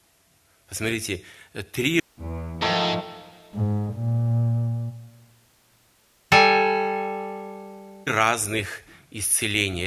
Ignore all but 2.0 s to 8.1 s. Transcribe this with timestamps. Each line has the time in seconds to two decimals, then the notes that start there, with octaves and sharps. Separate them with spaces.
2.20 E2
2.62 G#2 D#3 F3 A3
3.54 G#2
3.94 A#2
6.32 G3 A4 G#5